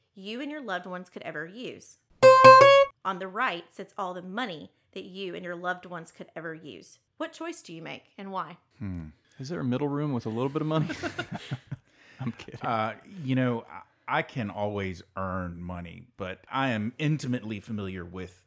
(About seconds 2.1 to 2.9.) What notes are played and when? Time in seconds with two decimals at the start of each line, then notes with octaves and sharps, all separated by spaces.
2.23 C5
2.44 C5
2.61 C#5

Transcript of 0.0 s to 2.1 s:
you and your loved ones could ever use.